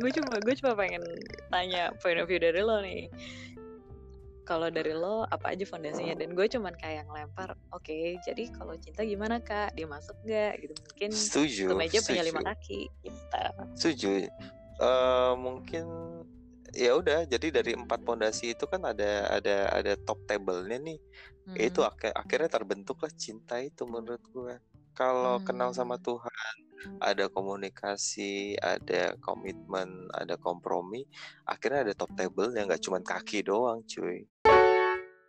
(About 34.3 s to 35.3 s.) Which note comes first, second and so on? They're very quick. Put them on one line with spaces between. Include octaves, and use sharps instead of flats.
A4 C#5 F#4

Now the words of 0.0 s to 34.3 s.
Gue cuma, gue cuma pengen tanya point of view dari lo nih. Kalau dari lo, apa aja fondasinya? Dan gue cuman kayak ngelempar, oke, jadi kalau cinta gimana kak? Dia masuk nggak? Gitu mungkin Setuju. kemeja punya lima kaki, gitu. Setuju. Eh, mungkin ya udah. Jadi dari empat pondasi itu kan ada ada ada top table-nya nih. Hmm. Itu ak- akhirnya terbentuklah cinta itu menurut gue. Kalau Hmm. kenal sama Tuhan, ada komunikasi, ada komitmen, ada kompromi, akhirnya ada top table yang nggak cuma kaki doang, cuy.